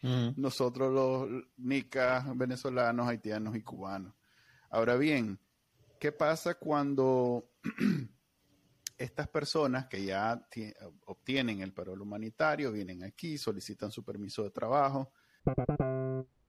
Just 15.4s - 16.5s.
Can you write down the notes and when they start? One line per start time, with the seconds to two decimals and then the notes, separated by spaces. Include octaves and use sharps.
15.47 C3
15.58 B2
15.69 D3
15.80 C3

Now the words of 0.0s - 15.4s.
nosotros los nicas, venezolanos, haitianos y cubanos. Ahora bien, ¿qué pasa cuando estas personas que ya obtienen el parol humanitario vienen aquí, solicitan su permiso de trabajo?